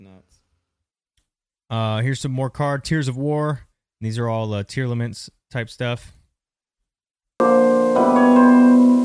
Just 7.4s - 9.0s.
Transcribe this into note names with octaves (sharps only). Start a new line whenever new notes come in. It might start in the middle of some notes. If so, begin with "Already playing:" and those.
Already playing: D3 F3 A#3 C5
B2 G3 B3 E4 B4
C#5
C5